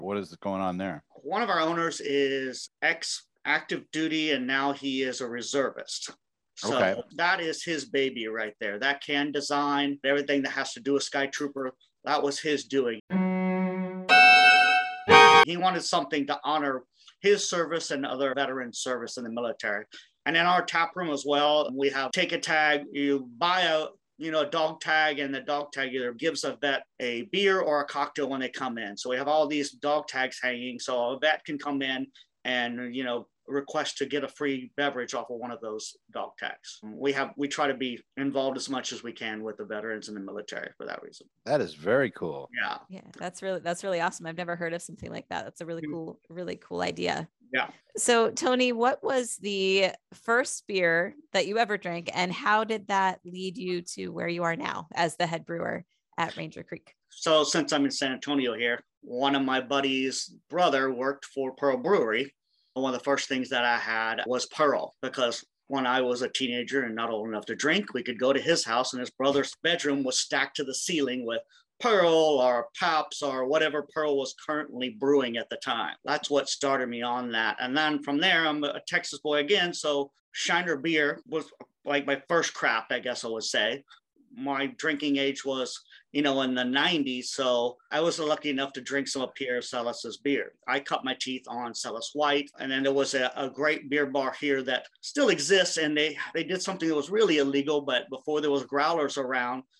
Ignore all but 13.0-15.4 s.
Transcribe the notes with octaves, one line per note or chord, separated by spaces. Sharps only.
F#3
F#5 E6 G6
G#4 A#4 G5 C#6 D#6 G6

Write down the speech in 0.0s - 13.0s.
What is going on there? One of our owners is ex active duty and now he is a reservist. So okay. that is his baby right there. That can design everything that has to do with Sky Trooper that was his doing.